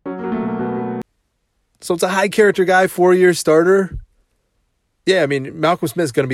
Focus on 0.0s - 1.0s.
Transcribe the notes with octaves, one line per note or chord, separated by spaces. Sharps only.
F#3 C#4
A#3
F#3
A3
B2 A#3
B2 B3
F#3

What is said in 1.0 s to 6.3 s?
So it's a high character guy, four year starter. yeah, I mean, Malcolm Smith's going to